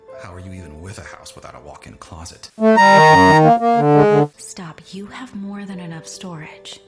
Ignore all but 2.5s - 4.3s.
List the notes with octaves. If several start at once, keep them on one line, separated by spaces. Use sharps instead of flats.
A3
G3 A#5
D#3
F#2
D#3
A#3
A#3
D3
G#3
D3